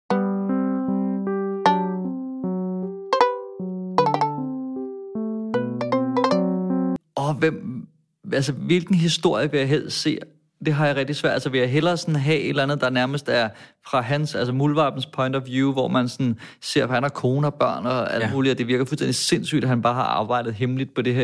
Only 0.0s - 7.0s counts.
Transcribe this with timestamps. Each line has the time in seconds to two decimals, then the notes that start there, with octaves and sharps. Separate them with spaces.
0.10 G3 B3
0.49 C4
0.88 G3
1.27 G4
1.66 F#3 D4
2.05 C4
2.44 F#3
2.83 G4
3.13 C5
3.20 G4 B4
3.59 F#3
3.98 D3 B4
4.06 A4
4.14 G4
4.21 A4
4.38 C4
4.76 G4
5.15 A3
5.53 B2 B4
5.81 D5
5.92 C4 C5
6.17 B4
6.24 C5
6.31 F#3 D5
6.70 C4